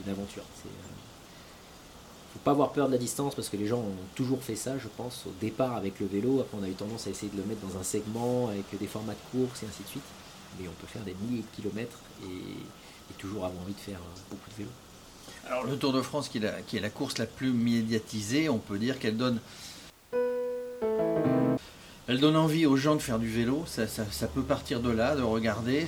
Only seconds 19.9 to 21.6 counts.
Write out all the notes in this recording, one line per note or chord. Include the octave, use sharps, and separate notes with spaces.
B3 B4
A3 A4
E3 E4
D#3 D#4
C3 C4
B3
A3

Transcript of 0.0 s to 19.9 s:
une aventure. Il ne faut pas avoir peur de la distance parce que les gens ont toujours fait ça, je pense, au départ avec le vélo. Après, on a eu tendance à essayer de le mettre dans un segment avec des formats de course et ainsi de suite mais on peut faire des milliers de kilomètres et, toujours avoir envie de faire euh, beaucoup de vélo. Alors le Tour de France, qui est la, course la plus médiatisée, on peut dire qu'elle donne,